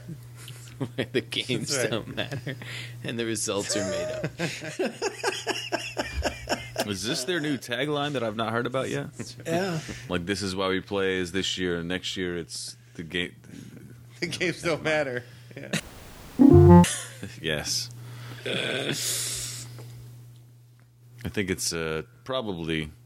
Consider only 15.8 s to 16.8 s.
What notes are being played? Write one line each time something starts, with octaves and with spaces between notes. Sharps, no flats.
B3 C#4 D#4
F#2 D3 F4
F3